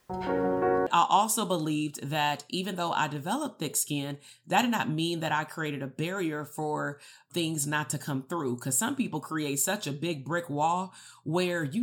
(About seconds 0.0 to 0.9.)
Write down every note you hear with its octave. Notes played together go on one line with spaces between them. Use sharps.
F#3
C#4 F#4 A#4
F#3
C#4 F#4 A#4